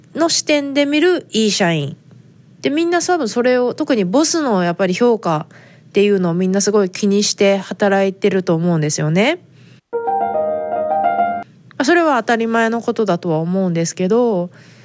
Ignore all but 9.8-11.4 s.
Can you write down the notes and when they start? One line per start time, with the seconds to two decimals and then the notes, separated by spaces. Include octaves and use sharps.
9.93 A#4
10.07 G5
10.21 F5
10.34 D#5
10.72 F5
10.76 D#5
10.90 G5
11.04 F5
11.18 F5